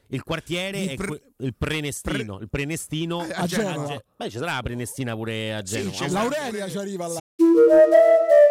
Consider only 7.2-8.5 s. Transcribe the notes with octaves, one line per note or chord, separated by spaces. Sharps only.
E4
A#4
D#5
E5
D5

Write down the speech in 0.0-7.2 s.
Il quartiere Il è pre- que- il Prenestino. il Prenestino A Genova. Ge- Beh, ci sarà la Prenestina pure a Genova. c'è L'Aurelia ci arriva là.